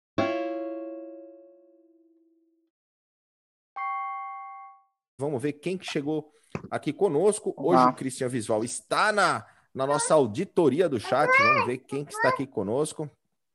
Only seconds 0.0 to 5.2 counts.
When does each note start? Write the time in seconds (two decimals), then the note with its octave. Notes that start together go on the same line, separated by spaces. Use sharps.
0.18 E4 F4 C#5
3.76 G5 C#6 C7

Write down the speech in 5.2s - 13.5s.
Vamos ver quem que chegou aqui conosco. Hoje Olá. o Cristian Visual está na, na nossa auditoria do chat. Vamos ver quem que está aqui conosco.